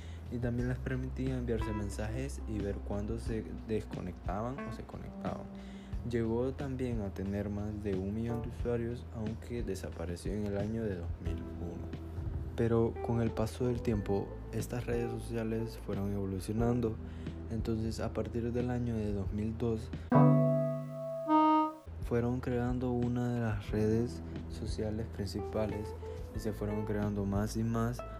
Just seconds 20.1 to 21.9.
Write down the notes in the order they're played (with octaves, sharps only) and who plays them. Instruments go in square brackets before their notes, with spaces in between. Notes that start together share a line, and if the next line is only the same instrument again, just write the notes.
[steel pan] D3 B3 [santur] C#5 E5 D#6
[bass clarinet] D#4